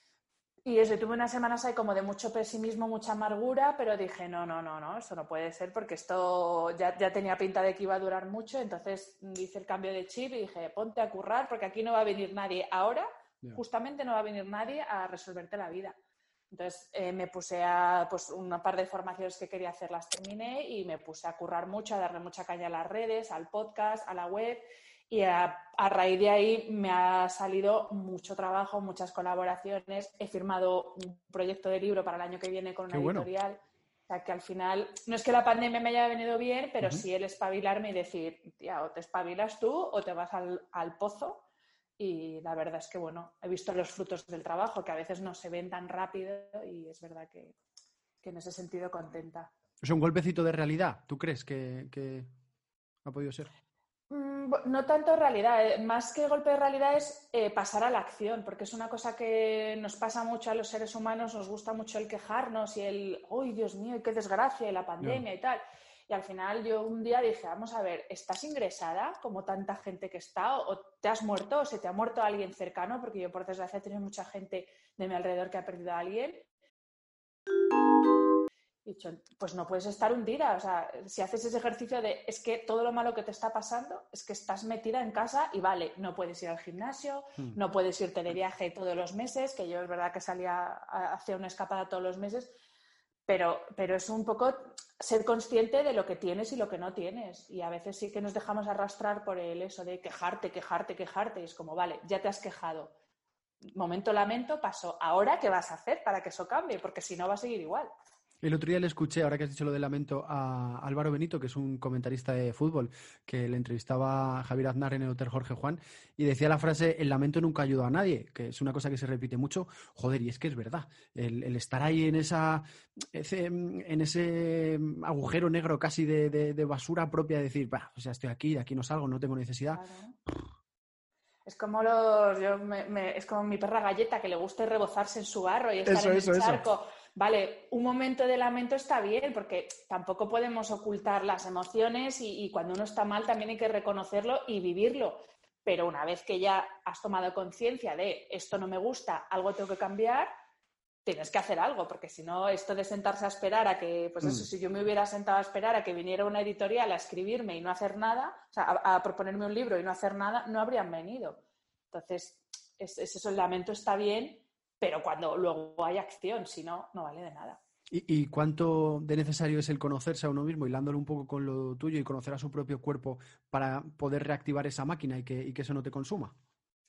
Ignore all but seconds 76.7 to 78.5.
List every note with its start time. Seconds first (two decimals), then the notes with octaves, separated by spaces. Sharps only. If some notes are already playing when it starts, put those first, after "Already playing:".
77.47 F4 G4
77.71 C4 D#4 G#4 A#4 G#5 A#5
78.03 D#4 G4 B4 C6